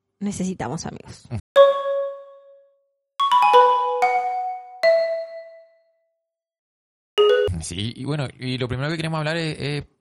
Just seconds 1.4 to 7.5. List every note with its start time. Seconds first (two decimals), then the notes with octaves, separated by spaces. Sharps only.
1.56 C#5 C#6
3.20 C#6
3.32 B5
3.42 G#5
3.54 B4 B5
4.02 F#5
4.83 E5
7.18 G#4
7.29 B4